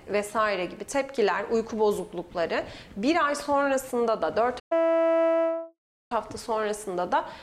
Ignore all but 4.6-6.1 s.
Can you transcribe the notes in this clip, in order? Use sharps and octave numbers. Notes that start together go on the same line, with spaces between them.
E4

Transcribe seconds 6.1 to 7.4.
hafta sonrasında da